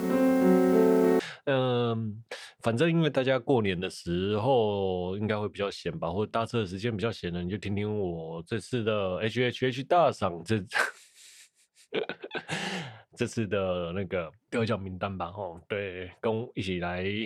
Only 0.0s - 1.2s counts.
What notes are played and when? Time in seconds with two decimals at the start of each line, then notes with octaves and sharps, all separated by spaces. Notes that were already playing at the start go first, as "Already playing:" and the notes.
Already playing: F#3 A3 C4 F#4
0.10 C4
0.41 F#3
0.72 A3
1.04 F#4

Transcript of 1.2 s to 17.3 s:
嗯，反正因为大家过年的时候应该会比较闲吧，或者搭车的时间比较闲的，你就听听我这次的 H H H 大赏这。这次的那个得奖名单吧，哦，对，跟我一起来